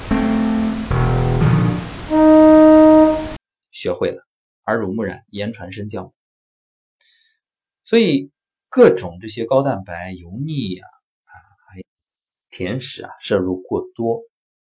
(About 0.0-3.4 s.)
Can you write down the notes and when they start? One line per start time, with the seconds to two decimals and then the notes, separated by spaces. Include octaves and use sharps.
0.11 A3 C4
0.90 E1
1.41 A#2 D3 D#3 F3
2.10 D#4